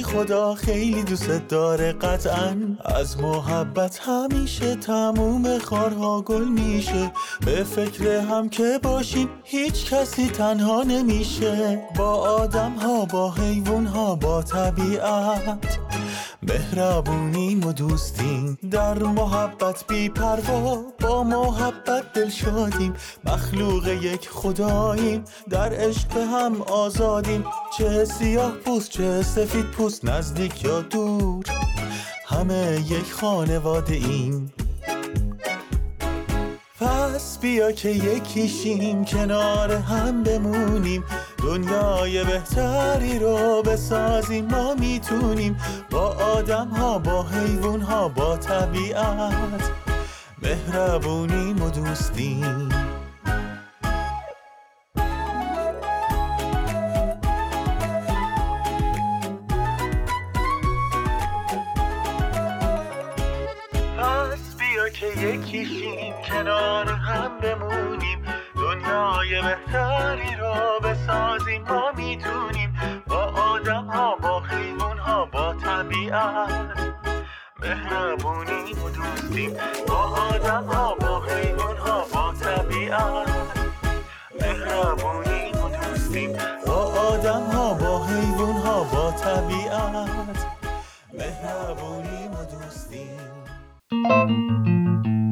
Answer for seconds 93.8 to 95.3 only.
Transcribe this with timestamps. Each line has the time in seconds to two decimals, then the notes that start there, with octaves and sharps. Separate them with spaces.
93.92 A#3
94.05 F5
94.10 A2 C5 E5
94.29 A#3
94.49 A2
94.66 F3
94.86 A2
95.05 A2